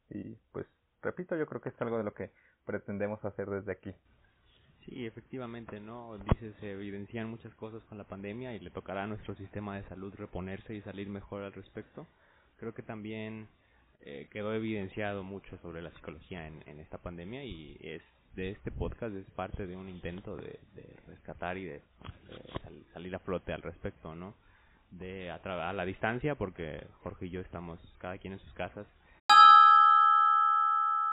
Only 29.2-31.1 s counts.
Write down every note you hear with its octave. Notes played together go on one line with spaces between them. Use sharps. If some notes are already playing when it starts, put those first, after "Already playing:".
G#5 D#6 E6 G#6 G7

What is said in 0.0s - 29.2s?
Y pues, repito, yo creo que es algo de lo que pretendemos hacer desde aquí. Sí, efectivamente, ¿no? Dices, se evidencian muchas cosas con la pandemia y le tocará a nuestro sistema de salud reponerse y salir mejor al respecto. Creo que también eh, quedó evidenciado mucho sobre la psicología en, en, esta pandemia y es de este podcast es parte de un intento de, de rescatar y de, salir a flote al respecto, ¿no? de a, a, la distancia porque Jorge y yo estamos cada quien en sus casas.